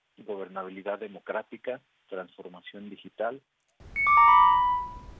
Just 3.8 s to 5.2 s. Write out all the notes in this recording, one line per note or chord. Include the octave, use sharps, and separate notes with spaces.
C#7
D6
A#5
B5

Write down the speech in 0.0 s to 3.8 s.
gobernabilidad democrática, transformación digital,